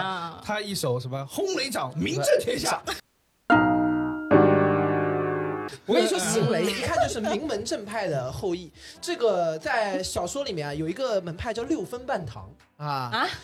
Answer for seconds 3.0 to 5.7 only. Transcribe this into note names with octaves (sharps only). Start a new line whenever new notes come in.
B1 D#4 F5 F6
G#2 D#3 G3 D4 F#4